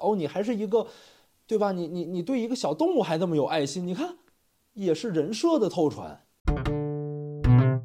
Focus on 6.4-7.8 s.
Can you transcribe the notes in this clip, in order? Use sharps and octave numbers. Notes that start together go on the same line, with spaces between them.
D3
C3
D3
B2
C3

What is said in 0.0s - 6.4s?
哦，你还是一个，对吧？你你你对一个小动物还那么有爱心，你看，也是人设的透传。